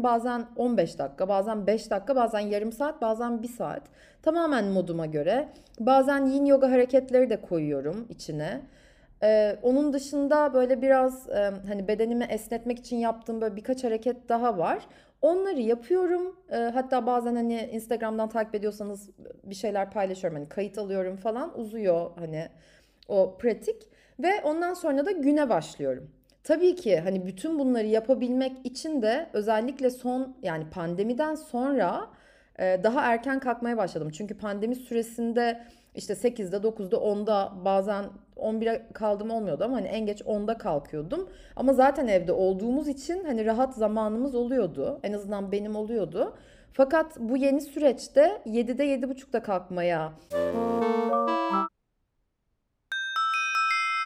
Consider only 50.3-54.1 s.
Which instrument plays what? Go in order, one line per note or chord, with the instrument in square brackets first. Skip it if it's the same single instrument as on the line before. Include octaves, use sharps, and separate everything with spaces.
[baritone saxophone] F2 [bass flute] D5
[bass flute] A#3
[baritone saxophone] A3
[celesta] C#5 F5 D6
[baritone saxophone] E4
[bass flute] G3 [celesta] A#5 D6 E6
[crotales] G6
E6
D#7
E6
C7